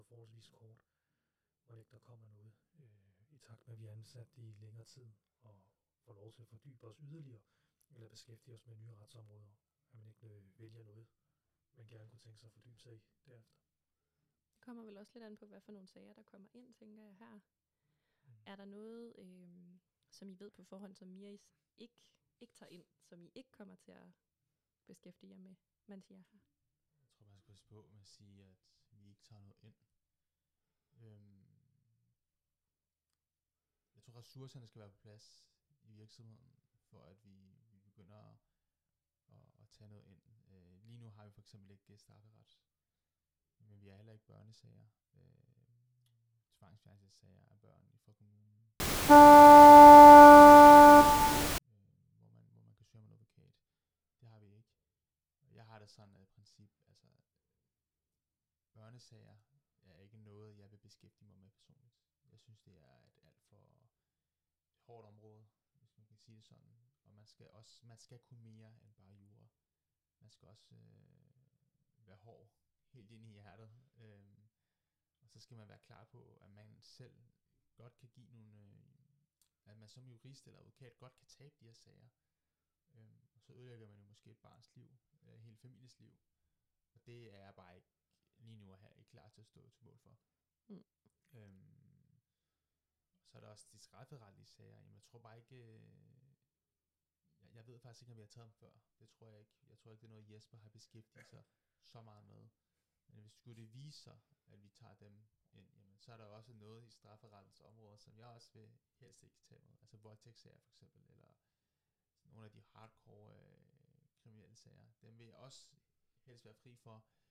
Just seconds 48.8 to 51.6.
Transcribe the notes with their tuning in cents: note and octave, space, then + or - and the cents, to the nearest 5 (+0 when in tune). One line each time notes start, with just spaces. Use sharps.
D4 -5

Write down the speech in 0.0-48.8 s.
forholdsvis kort, hvor ikke der kommer noget øh, i takt med, at vi er ansat i længere tid og får lov til at fordybe os yderligere, eller beskæftige os med nye retsområder, at man ikke øh, vælger noget, man gerne kunne tænke sig at fordybe sig i derefter. Det kommer vel også lidt an på, hvad for nogle sager, der kommer ind, tænker jeg her. Mm. Er der noget, øh, som I ved på forhånd, som Miris ikke, ikke tager ind, som I ikke kommer til at beskæftige jer med, mens I er her? Jeg tror, man skal passe på med at sige, at vi ikke tager noget ind. Øhm, jeg tror, ressourcerne skal være på plads i virksomheden, for at vi, vi begynder at, at, at tage noget ind. Øh, lige nu har vi for eksempel ikke strafferet, men vi har heller ikke børnesager. Øh, tvangsfjernelsessager af børn fra kommunen,